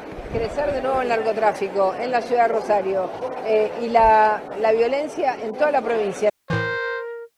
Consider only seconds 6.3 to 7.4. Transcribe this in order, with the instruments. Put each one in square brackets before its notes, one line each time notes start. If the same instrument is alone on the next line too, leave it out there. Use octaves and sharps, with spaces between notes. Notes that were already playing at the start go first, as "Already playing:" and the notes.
[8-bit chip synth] A2 E3 [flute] A#4 [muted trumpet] C5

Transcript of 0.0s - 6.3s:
crecer de nuevo el narcotráfico en la ciudad de Rosario eh, y la, violencia en toda la provincia.